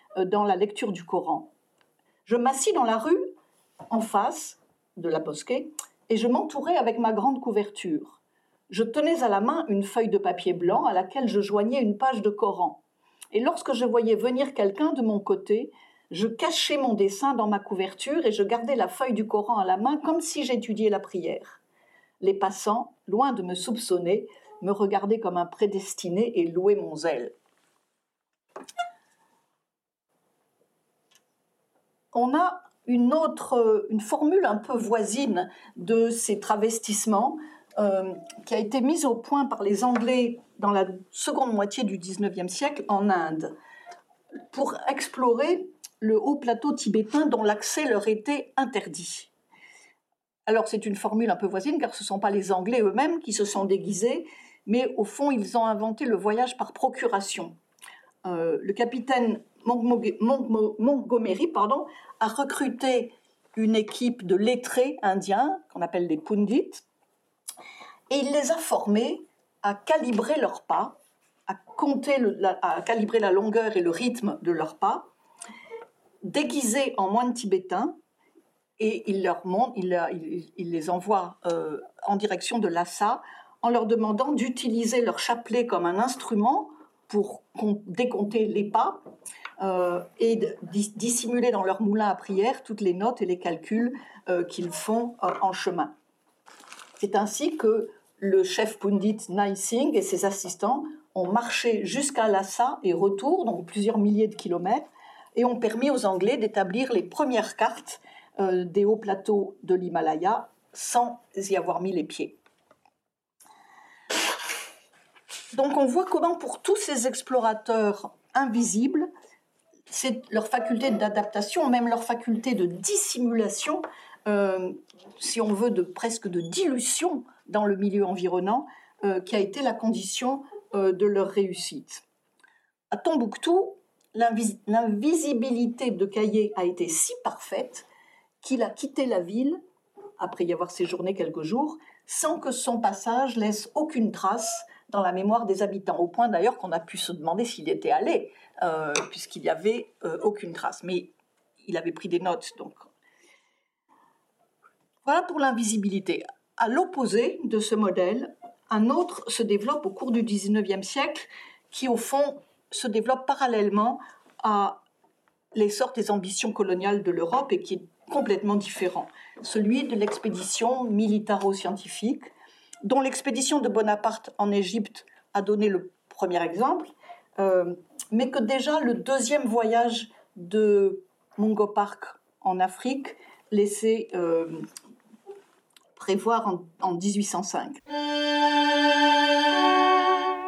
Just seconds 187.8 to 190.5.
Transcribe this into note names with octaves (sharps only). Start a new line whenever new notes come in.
D4 A5 G6
F#4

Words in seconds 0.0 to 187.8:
euh, dans la lecture du Coran. Je m'assis dans la rue, en face de la mosquée, et je m'entourais avec ma grande couverture. Je tenais à la main une feuille de papier blanc à laquelle je joignais une page de Coran. Et lorsque je voyais venir quelqu'un de mon côté, je cachais mon dessin dans ma couverture et je gardais la feuille du Coran à la main comme si j'étudiais la prière. Les passants, loin de me soupçonner, me regardaient comme un prédestiné et louaient mon zèle. On a une autre, une formule un peu voisine de ces travestissements euh, qui a été mise au point par les Anglais dans la seconde moitié du XIXe siècle en Inde pour explorer le haut plateau tibétain dont l'accès leur était interdit. Alors c'est une formule un peu voisine car ce ne sont pas les Anglais eux-mêmes qui se sont déguisés, mais au fond ils ont inventé le voyage par procuration. Euh, le capitaine Montgomery pardon, a recruté une équipe de lettrés indiens qu'on appelle des pundits et il les a formés à calibrer leurs pas, à compter, à calibrer la longueur et le rythme de leurs pas, déguisés en moines tibétains, et il, leur montre, il, les envoie euh, en direction de Lhasa en leur demandant d'utiliser leur chapelet comme un instrument pour décompter les pas euh, et dissimuler dans leur moulin à prière toutes les notes et les calculs euh, qu'ils font en chemin. C'est ainsi que le chef pundit Nai Singh et ses assistants ont marché jusqu'à Lhasa et retour, donc plusieurs milliers de kilomètres, et ont permis aux Anglais d'établir les premières cartes euh, des hauts plateaux de l'Himalaya sans y avoir mis les pieds. Donc on voit comment pour tous ces explorateurs invisibles, c'est leur faculté d'adaptation, même leur faculté de dissimulation, euh, si on veut, de presque de dilution dans le milieu environnant, euh, qui a été la condition de leur réussite. À Tombouctou, l'invisibilité de Caillé a été si parfaite qu'il a quitté la ville, après y avoir séjourné quelques jours, sans que son passage laisse aucune trace dans la mémoire des habitants, au point d'ailleurs qu'on a pu se demander s'il était allé, euh, puisqu'il n'y avait euh, aucune trace. Mais il avait pris des notes, donc. Voilà pour l'invisibilité. À l'opposé de ce modèle, un autre se développe au cours du XIXe siècle, qui au fond se développe parallèlement à l'essor des ambitions coloniales de l'Europe et qui est complètement différent. Celui de l'expédition militaro-scientifique, dont l'expédition de Bonaparte en Égypte a donné le premier exemple, euh, mais que déjà le deuxième voyage de Mungo Park en Afrique laissait euh, prévoir en, en, 1805.